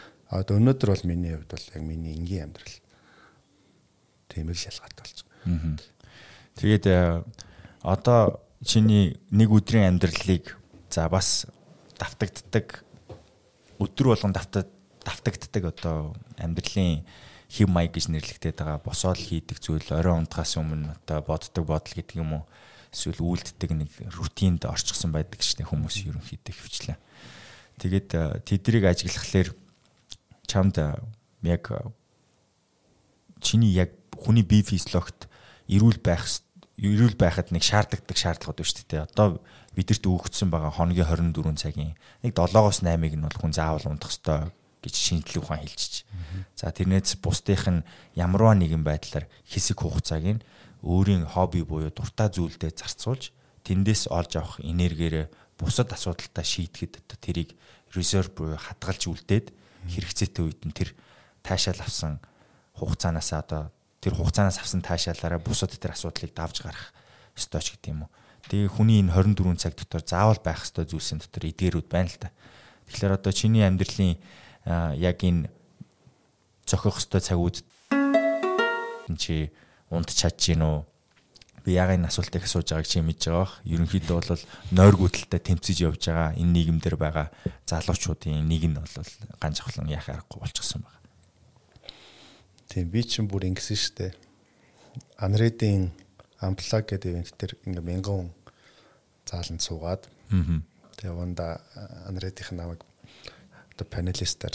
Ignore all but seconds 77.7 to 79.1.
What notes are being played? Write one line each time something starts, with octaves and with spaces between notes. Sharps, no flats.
C#4
E5
F#4
A#4